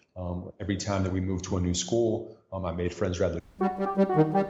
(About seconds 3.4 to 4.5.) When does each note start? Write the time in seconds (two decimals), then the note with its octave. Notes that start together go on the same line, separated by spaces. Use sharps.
3.61 G3 F#4
3.79 G3
3.86 G4
3.97 G3
4.09 F#4
4.16 D#3
4.34 G3 G4